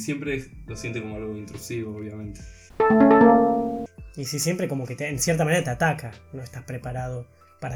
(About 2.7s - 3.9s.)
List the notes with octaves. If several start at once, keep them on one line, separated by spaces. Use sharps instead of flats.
A4
A3
C#4
A4
A#3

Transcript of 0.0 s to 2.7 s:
siempre lo siente como algo intrusivo, obviamente.